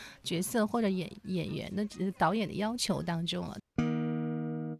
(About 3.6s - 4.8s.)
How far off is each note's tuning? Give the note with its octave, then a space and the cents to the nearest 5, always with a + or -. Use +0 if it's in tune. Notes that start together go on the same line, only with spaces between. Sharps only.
D#3 +20 A#3 +35